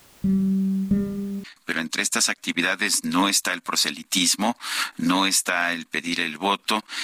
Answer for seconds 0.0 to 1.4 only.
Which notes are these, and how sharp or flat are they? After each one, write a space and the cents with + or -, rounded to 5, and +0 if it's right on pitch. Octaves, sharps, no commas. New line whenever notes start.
G3 -30
G3 +30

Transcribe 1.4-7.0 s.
pero entre estas actividades no está el proselitismo, no está el pedir el voto,